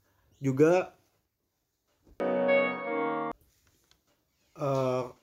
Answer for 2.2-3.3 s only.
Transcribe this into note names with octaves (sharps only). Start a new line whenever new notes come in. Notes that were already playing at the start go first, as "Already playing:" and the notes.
Already playing: F#2 C#3 F#3 B3 D#4
C#5
D#3 A#3 C#4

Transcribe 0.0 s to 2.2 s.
juga